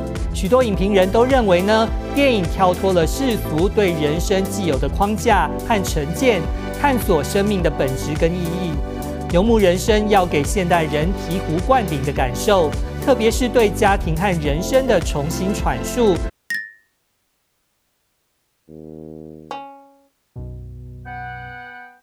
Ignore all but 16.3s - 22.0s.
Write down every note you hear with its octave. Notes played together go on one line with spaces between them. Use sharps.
A6 A#6
D#2
C#4
B1 F#2 B2
B3 F#5 G5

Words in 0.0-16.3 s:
许多影评人都认为呢，电影跳脱了世俗对人生既有的框架和成见，探索生命的本质跟意义。游牧人生要给现代人醍醐灌顶的感受，特别是对家庭和人生的重新阐述，